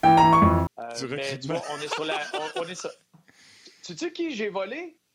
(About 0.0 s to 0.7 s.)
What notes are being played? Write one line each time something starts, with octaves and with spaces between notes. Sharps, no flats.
E3 G5
A#5
E3
C#6
F2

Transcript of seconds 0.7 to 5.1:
du recrutement. on est sur la. On, est sur... Tu sais qui j'ai volé?